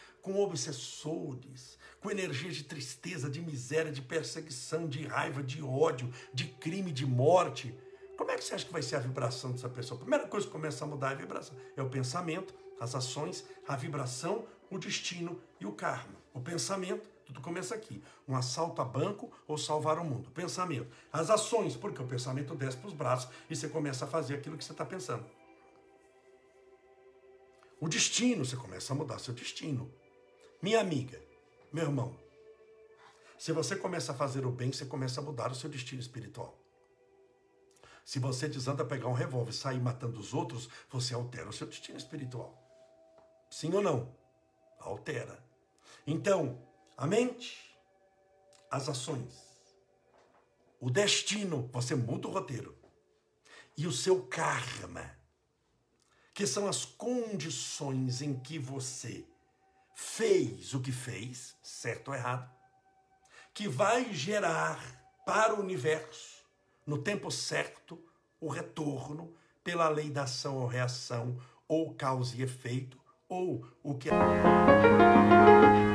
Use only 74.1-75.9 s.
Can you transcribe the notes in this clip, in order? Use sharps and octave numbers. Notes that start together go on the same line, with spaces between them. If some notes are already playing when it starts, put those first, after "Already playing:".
Already playing: F3 G#3 D#5
F2
F3 G#3
G#2 C#5
A#4
G#3
F4
G#2
F4
G#3
G#4
G#2 G#4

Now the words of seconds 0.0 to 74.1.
com obsessores, com energias de tristeza, de miséria, de perseguição, de raiva, de ódio, de crime, de morte. Como é que você acha que vai ser a vibração dessa pessoa? A primeira coisa que começa a mudar é a vibração. É o pensamento, as ações, a vibração, o destino e o karma. O pensamento, tudo começa aqui. Um assalto a banco ou salvar o mundo. Pensamento. As ações, porque o pensamento desce para os braços e você começa a fazer aquilo que você está pensando. O destino, você começa a mudar seu destino. Minha amiga, meu irmão, se você começa a fazer o bem, você começa a mudar o seu destino espiritual. Se você desanda pegar um revólver e sair matando os outros, você altera o seu destino espiritual. Sim ou não? Altera. Então, a mente, as ações, o destino, você muda o roteiro. E o seu karma, que são as condições em que você fez o que fez, certo ou errado, que vai gerar para o universo, no tempo certo, o retorno pela lei da ação ou reação, ou causa e efeito, ou o que